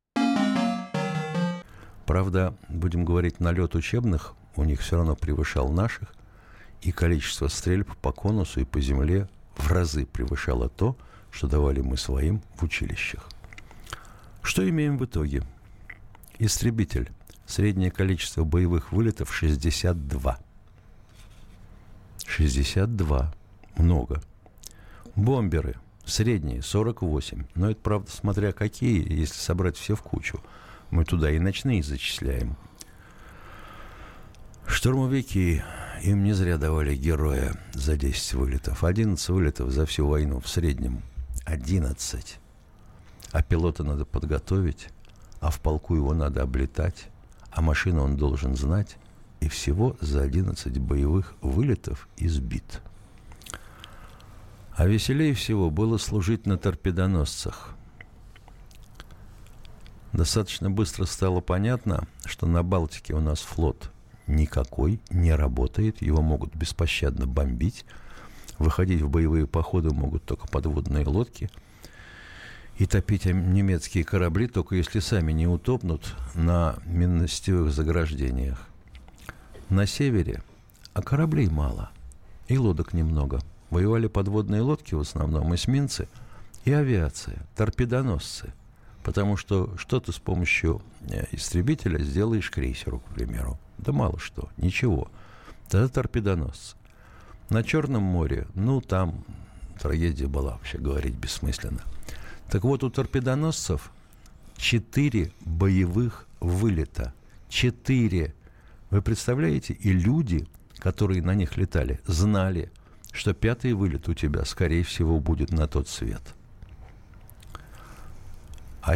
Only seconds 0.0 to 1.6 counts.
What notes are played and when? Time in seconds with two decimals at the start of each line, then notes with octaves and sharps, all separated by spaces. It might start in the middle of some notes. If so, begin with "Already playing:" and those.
0.16 A#3 C#4
0.36 G#3 C4
0.55 F#3 A#3
0.94 D#3 F#3
1.15 D#3
1.35 F3